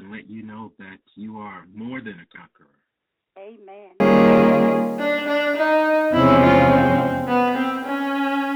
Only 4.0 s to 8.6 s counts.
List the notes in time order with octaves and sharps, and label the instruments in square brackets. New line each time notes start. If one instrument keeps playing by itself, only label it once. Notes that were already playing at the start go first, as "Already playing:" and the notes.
Already playing: [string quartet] D#3 G3 A#3 C#4 F4 [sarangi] G#4
[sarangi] D4
D4
D#4
[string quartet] E2 C3 F3 G#3 C#4 [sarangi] E4
[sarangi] F4
C4
B3
C4
C#4